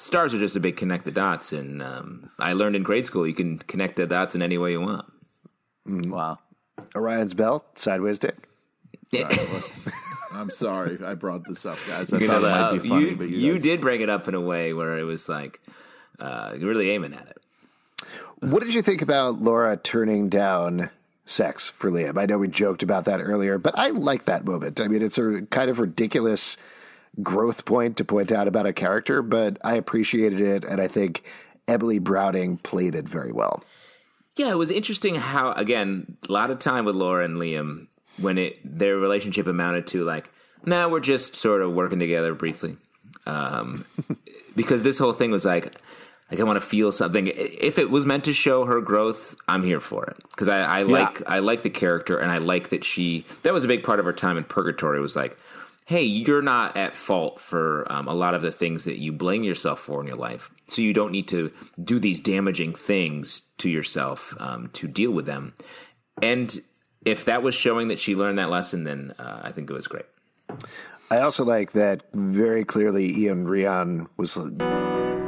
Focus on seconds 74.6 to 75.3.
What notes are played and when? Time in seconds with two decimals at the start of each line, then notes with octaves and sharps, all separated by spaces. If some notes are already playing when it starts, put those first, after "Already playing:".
Already playing: E3 F#3 B3
74.71 D4
74.94 B2